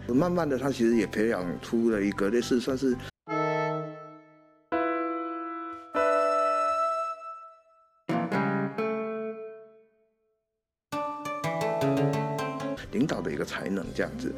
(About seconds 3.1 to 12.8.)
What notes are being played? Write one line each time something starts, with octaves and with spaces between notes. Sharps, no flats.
D#3 A4 E5
E4 F4 B4
D4 B4 E5 E6
F2 A#2 E3
C#3 G3 G#3
A3
D4
D5
E3
A3
C#3
D3
A3
C4
C#4